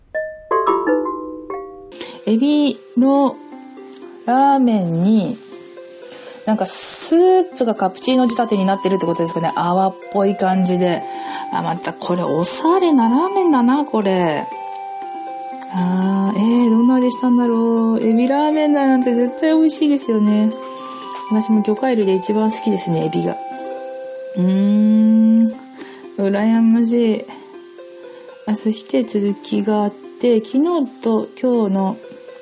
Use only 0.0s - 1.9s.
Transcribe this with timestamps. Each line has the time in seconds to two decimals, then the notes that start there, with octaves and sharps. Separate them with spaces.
0.15 D#5
0.51 F#4 G4 A4 D5 E5 C6
0.66 E4 F4 G4 B5 D6 E6
0.87 D#4 E4 B4
1.05 F#4
1.50 G4 F5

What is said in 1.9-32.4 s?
エビのラーメンに、なんかスープがカプチーノ仕立てになってるってことですかね。泡っぽい感じで。あ、またこれおしゃれなラーメンだな、これ。あー、えー、どんな味したんだろう。エビラーメンだなんて絶対美味しいですよね。私も魚介類で一番好きですね、エビが。うーん、羨ましい。あ、そして続きがあって、昨日と今日の